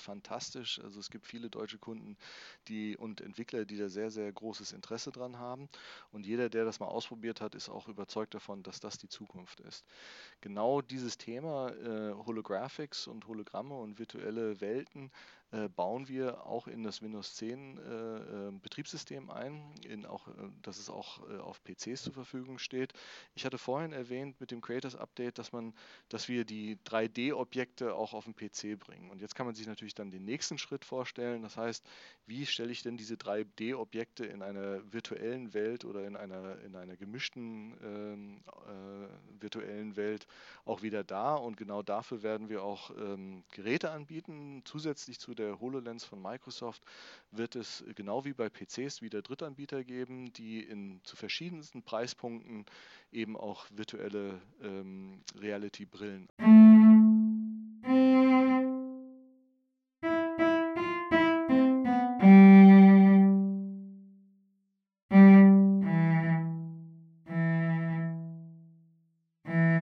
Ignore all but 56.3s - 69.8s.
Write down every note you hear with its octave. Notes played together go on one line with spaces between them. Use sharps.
A3
C4
E4
E4
F4
E4
C4
B3
G3
G3
E3
E3
E3